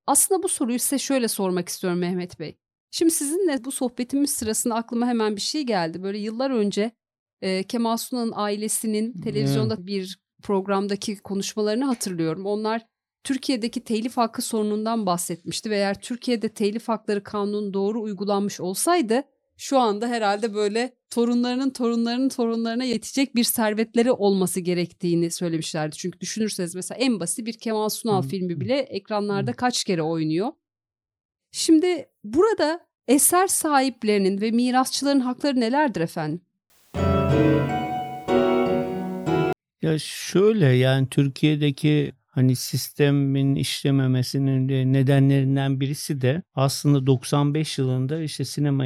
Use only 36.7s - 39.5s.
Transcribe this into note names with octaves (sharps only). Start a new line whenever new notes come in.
F2 C#3 G3 E5
C#3 A3 A#3 D#4 E4 B4
F#5
B3 E4 F#4 G4 A#4 C#5
F#3
A#3 E4 F#4 G#4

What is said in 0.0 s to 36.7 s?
Aslında bu soruyu size şöyle sormak istiyorum Mehmet Bey. Şimdi sizinle bu sohbetimiz sırasında aklıma hemen bir şey geldi. Böyle yıllar önce e, Kemal Sunal'ın ailesinin televizyonda evet. bir programdaki konuşmalarını hatırlıyorum. Onlar Türkiye'deki telif hakkı sorunundan bahsetmişti ve eğer Türkiye'de telif hakları kanunu doğru uygulanmış olsaydı şu anda herhalde böyle torunlarının torunlarının torunlarına yetecek bir servetleri olması gerektiğini söylemişlerdi. Çünkü düşünürseniz mesela en basit bir Kemal Sunal filmi bile ekranlarda kaç kere oynuyor. Şimdi burada eser sahiplerinin ve mirasçıların hakları nelerdir efendim?